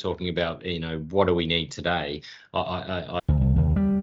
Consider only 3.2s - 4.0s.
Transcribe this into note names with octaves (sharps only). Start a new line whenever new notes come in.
D2
C2
D#2
G3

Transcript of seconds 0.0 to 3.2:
talking about, you know, what do we need today? I, I,